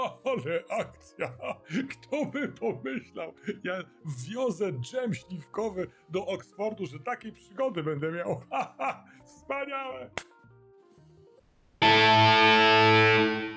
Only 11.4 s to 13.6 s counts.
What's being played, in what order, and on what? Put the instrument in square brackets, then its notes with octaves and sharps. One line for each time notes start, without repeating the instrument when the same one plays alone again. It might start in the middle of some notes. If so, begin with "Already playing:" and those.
[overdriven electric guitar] E4 A4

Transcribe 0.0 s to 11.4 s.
ale akcja! Kto by pomyślał? Ja wiozę dżem śliwkowy do Oksfordu, że takiej przygody będę miał. Ha, wspaniałe!